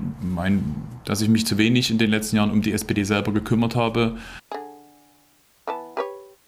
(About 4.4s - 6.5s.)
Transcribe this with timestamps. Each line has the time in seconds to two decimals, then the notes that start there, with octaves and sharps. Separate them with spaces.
4.51 D3 G#4
5.67 E3 B3 A5
5.97 G4 B4 C#5